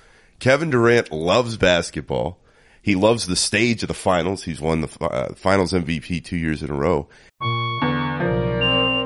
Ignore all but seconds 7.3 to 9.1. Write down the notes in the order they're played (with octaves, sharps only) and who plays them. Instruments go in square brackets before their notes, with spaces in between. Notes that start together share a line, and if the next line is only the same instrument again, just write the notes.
[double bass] A#2 [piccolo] C#6
[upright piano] E2 [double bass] D3
[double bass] B1 C#3 [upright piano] F3 [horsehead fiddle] A#4 D5
[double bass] C4 [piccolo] F7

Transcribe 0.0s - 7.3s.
Kevin Durant loves basketball. He loves the stage of the finals. He's won the uh, finals MVP two years in a row,